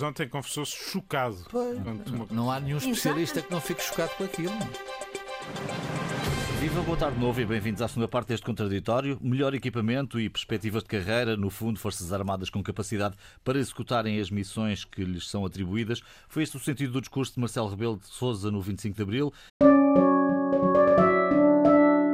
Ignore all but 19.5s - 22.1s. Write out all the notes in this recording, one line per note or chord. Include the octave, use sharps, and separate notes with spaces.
C#4 D5
F#3 C#5
F#3
C#5
F#3
D5
D5
F#3 E5
D4
D4 E5